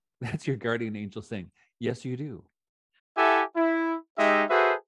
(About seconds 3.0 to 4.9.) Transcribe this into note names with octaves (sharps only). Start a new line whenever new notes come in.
E4 G4 A4 E5 F#5 G#5
E4
G#3 D#4 G4 D#5 E5
F#4 G#4 A4 B4 C5 E5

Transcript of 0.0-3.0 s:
that's your guardian angel saying, yes, you do,